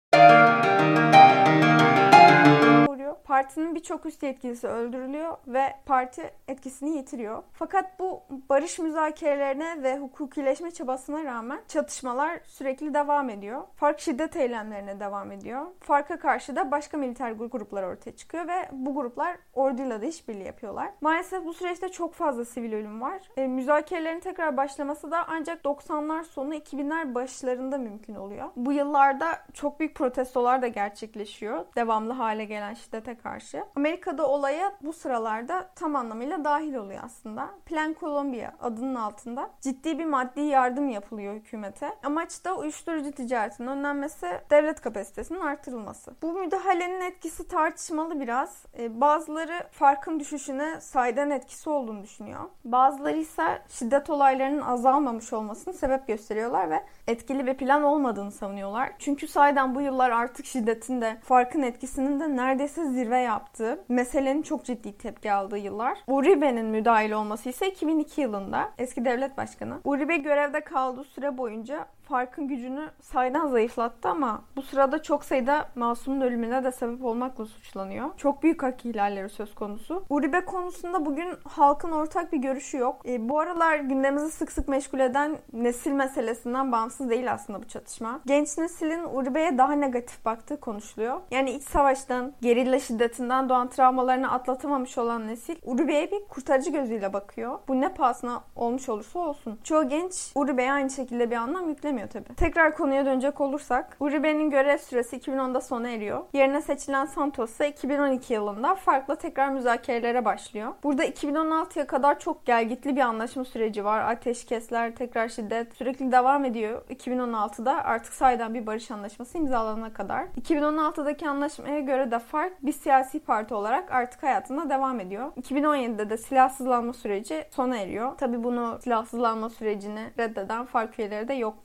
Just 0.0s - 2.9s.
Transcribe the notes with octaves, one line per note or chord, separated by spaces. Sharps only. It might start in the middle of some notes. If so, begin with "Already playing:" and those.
D#3 D5 F5
A#3
C3
G3
D#3
A#3
C3 D#5 G5
G3
D#3
A#3
C3
G3
F3 F5 G#5
D3
D3
A#3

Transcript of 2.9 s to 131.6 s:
uğruyor. Partinin birçok üst yetkilisi öldürülüyor ve parti etkisini yitiriyor. Fakat bu barış müzakerelerine ve hukukileşme çabasına rağmen çatışmalar sürekli devam ediyor. Fark şiddet eylemlerine devam ediyor. Farka karşı da başka militer gruplar ortaya çıkıyor ve bu gruplar orduyla da işbirliği yapıyorlar. Maalesef bu süreçte çok fazla sivil ölüm var. E, müzakerelerin tekrar başlaması da ancak 90'lar sonu 2000'ler başlarında mümkün oluyor. Bu yıllarda çok büyük protestolar da gerçekleşiyor. Devamlı hale gelen şiddete karşı. Amerika'da olaya bu sıralarda tam anlamıyla dahil oluyor aslında. Plan Colombia adının altında ciddi bir maddi yardım yapılıyor hükümete. Amaç da uyuşturucu ticaretinin önlenmesi, devlet kapasitesinin artırılması. Bu müdahalenin etkisi tartışmalı biraz. Ee, bazıları farkın düşüşüne sayeden etkisi olduğunu düşünüyor. Bazıları ise şiddet olaylarının azalmamış olmasını sebep gösteriyorlar ve etkili bir plan olmadığını savunuyorlar. Çünkü sayeden bu yıllar artık şiddetin de farkın etkisinin de neredeyse zirve yaptığı, meselenin çok ciddi tepki aldığı yıllar. Uribe'nin müdahil olması ise 2002 yılında eski devlet başkanı. Uribe görevde kaldığı süre boyunca farkın gücünü saydan zayıflattı ama bu sırada çok sayıda masumun ölümüne de sebep olmakla suçlanıyor. Çok büyük hak ihlalleri söz konusu. Uribe konusunda bugün halkın ortak bir görüşü yok. E, bu aralar gündemimizi sık sık meşgul eden nesil meselesinden bağımsız değil aslında bu çatışma. Genç neslin Uribe'ye daha negatif baktığı konuşuluyor. Yani iç savaştan, gerilla şiddetinden doğan travmalarını atlatamamış olan nesil Uribe'ye bir kurtarıcı gözüyle bakıyor. Bu ne pahasına olmuş olursa olsun. Çoğu genç Uribe'ye aynı şekilde bir anlam yüklemiyor istemiyor tabi. Tekrar konuya dönecek olursak Uribe'nin görev süresi 2010'da sona eriyor. Yerine seçilen Santos ise 2012 yılında farklı tekrar müzakerelere başlıyor. Burada 2016'ya kadar çok gelgitli bir anlaşma süreci var. Ateşkesler, tekrar şiddet sürekli devam ediyor. 2016'da artık sayeden bir barış anlaşması imzalanana kadar. 2016'daki anlaşmaya göre de fark bir siyasi parti olarak artık hayatına devam ediyor. 2017'de de silahsızlanma süreci sona eriyor. Tabi bunu silahsızlanma sürecini reddeden fark üyeleri de yok